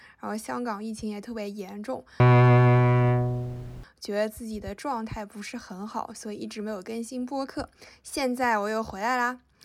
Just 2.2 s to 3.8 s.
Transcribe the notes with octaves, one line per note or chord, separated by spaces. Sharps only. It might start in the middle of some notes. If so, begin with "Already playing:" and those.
Already playing: B2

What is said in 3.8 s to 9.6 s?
觉得自己的状态不是很好，所以一直没有更新播客。现在我又回来啦。